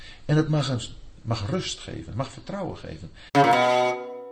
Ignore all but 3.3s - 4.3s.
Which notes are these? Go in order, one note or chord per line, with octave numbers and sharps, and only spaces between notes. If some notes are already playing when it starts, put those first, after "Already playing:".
C#3
A#2
B2